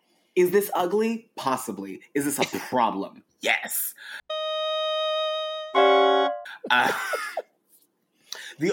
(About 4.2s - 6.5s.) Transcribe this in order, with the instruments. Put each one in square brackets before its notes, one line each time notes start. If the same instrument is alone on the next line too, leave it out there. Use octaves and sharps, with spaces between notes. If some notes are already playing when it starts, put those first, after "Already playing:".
[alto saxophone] D#5
[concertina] C#4 F#5 C#6 [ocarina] G4 [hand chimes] D5 F5 C6